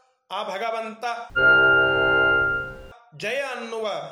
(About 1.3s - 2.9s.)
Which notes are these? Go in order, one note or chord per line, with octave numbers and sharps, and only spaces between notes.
C2 F#2 C3 C5 F6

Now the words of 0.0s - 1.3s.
ಆ ಭಗವಂತ